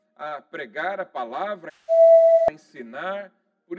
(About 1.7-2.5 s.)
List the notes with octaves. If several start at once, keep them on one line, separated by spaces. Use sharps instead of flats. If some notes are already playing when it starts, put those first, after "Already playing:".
E5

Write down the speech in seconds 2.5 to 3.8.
a ensinar. Por